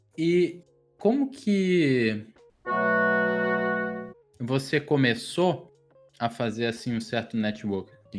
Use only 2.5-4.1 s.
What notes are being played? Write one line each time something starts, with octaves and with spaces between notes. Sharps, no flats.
B2 F#3 A3 F#4